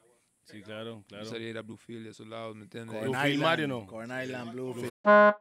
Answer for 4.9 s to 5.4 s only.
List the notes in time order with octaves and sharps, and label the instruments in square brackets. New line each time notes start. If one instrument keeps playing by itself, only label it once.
[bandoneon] G#3